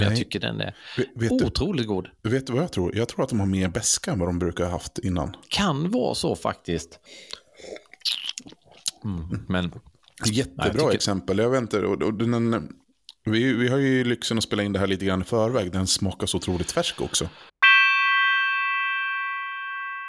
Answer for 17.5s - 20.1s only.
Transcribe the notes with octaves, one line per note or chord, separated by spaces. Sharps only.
C#6 G6 B6 D7 E7 G7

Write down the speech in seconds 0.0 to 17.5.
jag Nej. tycker den är Vet, vet, du, otroligt god. vet du vad jag tror? Jag tror att de har mer beska än vad de brukar ha haft innan. Kan vara så faktiskt. Mm, men Jättebra jag tycker- exempel. Jag vet inte, och, och den, vi, vi har ju lyxen att spela in det här lite grann i förväg. Den smakar så otroligt färsk också.